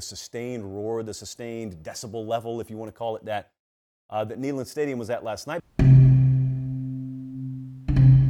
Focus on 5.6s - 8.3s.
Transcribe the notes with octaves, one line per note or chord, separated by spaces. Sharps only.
C3
D3
C3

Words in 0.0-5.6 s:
sustained roar, the sustained decibel level, if you want to call it that, uh, that Neyland Stadium was at last night.